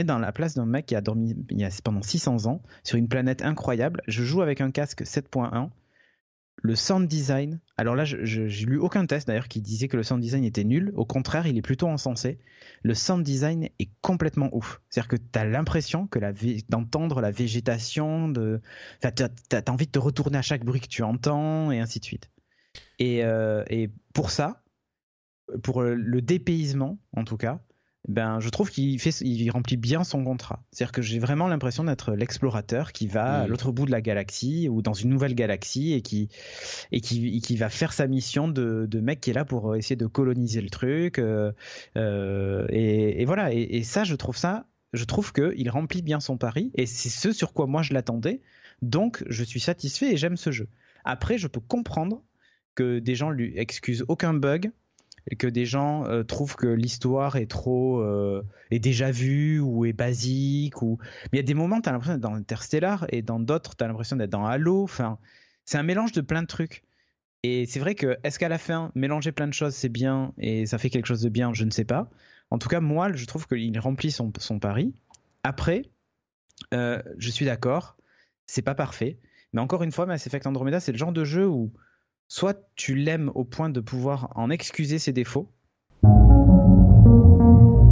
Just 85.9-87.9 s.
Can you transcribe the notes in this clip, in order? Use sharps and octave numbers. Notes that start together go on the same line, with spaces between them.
G#2
A#1
C#4
F#3
G#1
F#1
A1
A#3
F2
A#3
A#2
A#1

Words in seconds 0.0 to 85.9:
est dans la place d'un mec qui a dormi il y a, pendant 600 ans sur une planète incroyable. Je joue avec un casque 7.1. Le sound design, alors là, j'ai lu aucun test d'ailleurs qui disait que le sound design était nul. Au contraire, il est plutôt encensé. Le sound design est complètement ouf. C'est-à-dire que t'as l'impression que la d'entendre la végétation, de, enfin, t'as, t'as envie de te retourner à chaque bruit que tu entends et ainsi de suite. Et, euh, et pour ça, pour le dépaysement en tout cas, ben je trouve qu'il fait, il remplit bien son contrat. C'est-à-dire que j'ai vraiment l'impression d'être l'explorateur qui va à Mhm. l'autre bout de la galaxie ou dans une nouvelle galaxie et qui et qui, et qui va faire sa mission de, de mec qui est là pour essayer de coloniser le truc. euh, euh, et, et voilà. Et, et ça, je trouve ça, je trouve que il remplit bien son pari et c'est ce sur quoi moi je l'attendais. Donc je suis satisfait et j'aime ce jeu. Après, je peux comprendre que des gens lui excusent aucun bug que des gens euh, trouvent que l'histoire est trop euh, est déjà vue ou est basique ou mais il y a des moments t'as l'impression d'être dans Interstellar et dans d'autres t'as l'impression d'être dans Halo. Enfin c'est un mélange de plein de trucs. Et c'est vrai que est-ce qu'à la fin mélanger plein de choses c'est bien et ça fait quelque chose de bien? Je ne sais pas. En tout cas moi je trouve qu'il remplit son, son pari. Après euh, je suis d'accord. C'est pas parfait. Mais encore une fois Mass Effect Andromeda c'est le genre de jeu où soit tu l'aimes au point de pouvoir en excuser ses défauts,